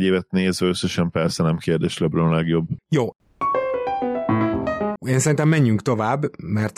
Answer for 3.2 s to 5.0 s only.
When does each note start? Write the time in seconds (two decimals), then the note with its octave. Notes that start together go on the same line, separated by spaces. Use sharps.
3.41 C#6
3.55 C5
3.74 B4
3.87 G5
4.02 B3
4.15 E5
4.29 A2
4.41 E4
4.53 F1
4.67 D#5
4.81 G#3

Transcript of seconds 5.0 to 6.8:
én szerintem menjünk tovább, mert